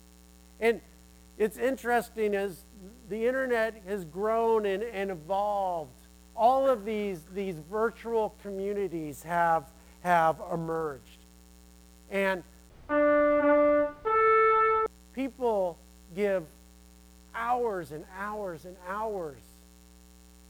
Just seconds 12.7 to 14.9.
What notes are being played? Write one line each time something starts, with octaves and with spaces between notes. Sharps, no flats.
D4
D4
A4